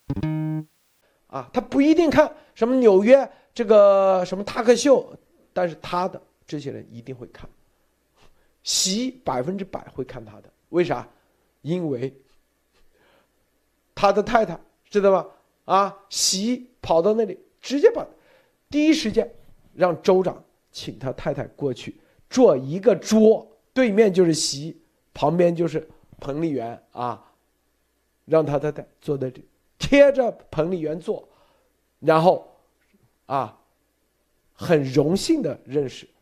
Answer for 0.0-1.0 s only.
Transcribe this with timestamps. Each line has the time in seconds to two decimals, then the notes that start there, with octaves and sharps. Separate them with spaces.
0.10 C#3
0.16 G2
0.23 D#3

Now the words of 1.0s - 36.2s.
啊，他不一定看什么纽约这个什么塔克秀，但是他的这些人一定会看，习百分之百会看他的，为啥？因为他的太太知道吧？啊，习跑到那里，直接把第一时间让州长请他太太过去坐一个桌，对面就是习，旁边就是彭丽媛啊，让他太太坐在这贴着彭丽媛坐，然后啊，很荣幸的认识，